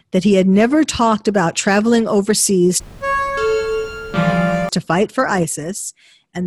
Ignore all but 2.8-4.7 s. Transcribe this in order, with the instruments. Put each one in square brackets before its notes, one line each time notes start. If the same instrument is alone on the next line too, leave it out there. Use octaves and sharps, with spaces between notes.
[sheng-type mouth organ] C#5
[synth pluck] A4 [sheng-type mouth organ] F6
[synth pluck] E3 F3 G3 [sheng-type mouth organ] D5 F5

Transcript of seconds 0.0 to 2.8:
that he had never talked about traveling overseas